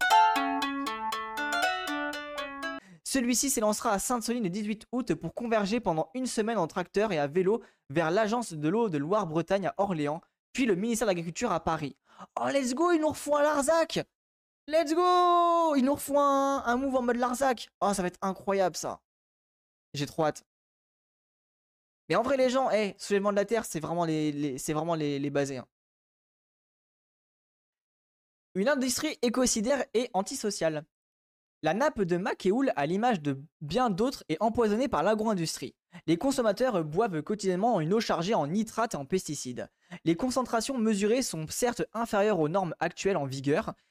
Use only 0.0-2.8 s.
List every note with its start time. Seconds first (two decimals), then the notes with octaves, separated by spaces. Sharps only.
0.01 F#5
0.10 A4 F5 G5
0.36 C#4
0.62 C#4
0.87 A3
1.12 A3
1.37 D4
1.52 F5
1.62 F#4 E5 F#5
1.87 D4
2.13 D4
2.38 C#4
2.63 E4